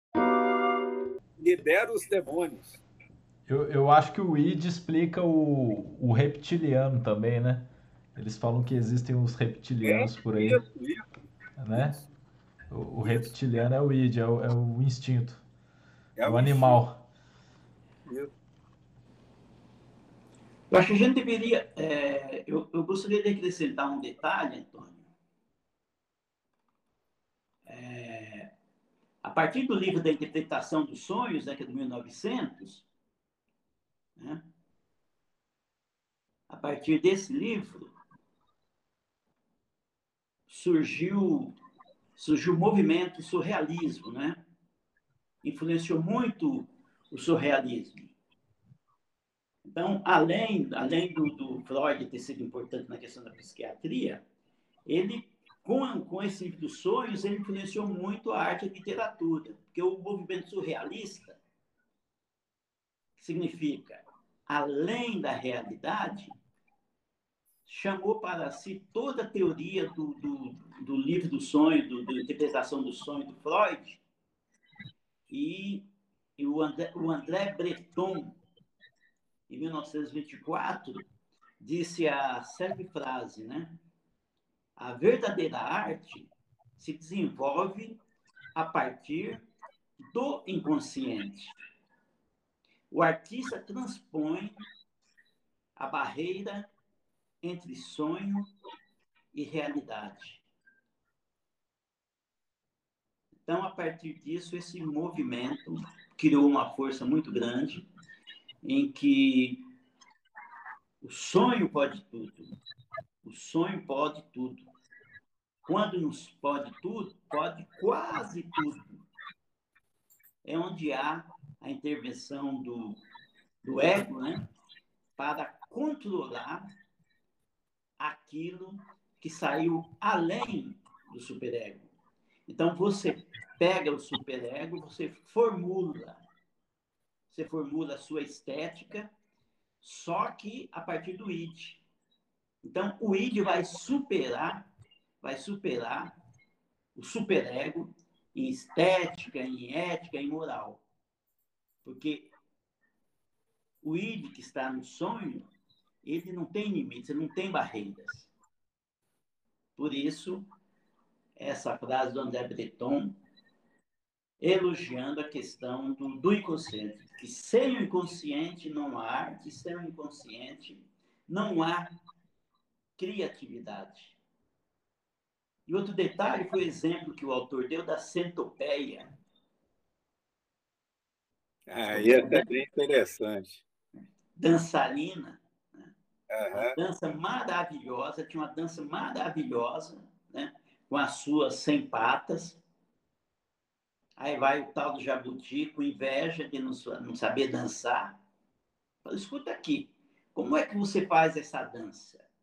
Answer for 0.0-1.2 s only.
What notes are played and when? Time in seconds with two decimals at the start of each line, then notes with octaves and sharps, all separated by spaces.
0.15 B3 D#4 F#4 G4 C#5 F5 D6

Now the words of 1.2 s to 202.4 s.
libera os demônios. Eu, eu acho que o id explica o, o reptiliano também, né? Eles falam que existem os reptilianos por aí. Né? O, o reptiliano é o id, é o, é o instinto. É, é o, o animal. Eu acho que a gente deveria. É, eu, eu, gostaria de acrescentar um detalhe, Antônio. É, a partir do livro da interpretação dos sonhos, né, que é de 1900, né, a partir desse livro, surgiu surgiu o movimento surrealismo, né? Influenciou muito o surrealismo. Então, além, além do, do Freud ter sido importante na questão da psiquiatria, ele, com, com esse livro dos sonhos, ele influenciou muito a arte e a literatura, porque o movimento surrealista significa além da realidade, chamou para si toda a teoria do, do, do livro do sonho, do, da interpretação do sonho do Freud, e, e o, André, o André Breton, em 1924, disse a célebre frase, né? A verdadeira arte se desenvolve a partir do inconsciente. O artista transpõe a barreira entre sonho e realidade. Então, a partir disso, esse movimento criou uma força muito grande em que o sonho pode tudo. O sonho pode tudo. Quando nos pode tudo, pode quase tudo. É onde há a intervenção do, do ego, né? Para controlar aquilo que saiu além do superego. Então, você pega o superego, você formula você formula a sua estética, só que a partir do id. Então, o id vai superar, vai superar o superego em estética, em ética, em moral. Porque o id que está no sonho, ele não tem limites, ele não tem barreiras. Por isso, essa frase do André Breton elogiando a questão do, do inconsciente, que sem o inconsciente não há arte, sem o inconsciente não há criatividade. E outro detalhe foi o exemplo que o autor deu da centopeia. Ah, é bem interessante. Dançarina. Uma dança maravilhosa, tinha uma dança maravilhosa, né? com as suas 100 patas, Aí vai o tal do jabuti com inveja de não, não saber dançar. Fala, escuta aqui, como é que você faz essa dança?